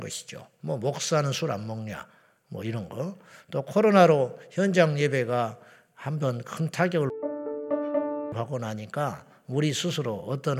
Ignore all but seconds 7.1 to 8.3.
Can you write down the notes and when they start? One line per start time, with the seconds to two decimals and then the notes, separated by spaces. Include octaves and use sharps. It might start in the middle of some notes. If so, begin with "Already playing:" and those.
Already playing: A4
7.23 D4
7.46 A4
7.71 D4
7.94 D4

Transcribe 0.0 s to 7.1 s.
것이죠. 뭐 목사는 술안 먹냐 뭐 이런 거. 또 코로나로 현장 예배가 한번큰 타격을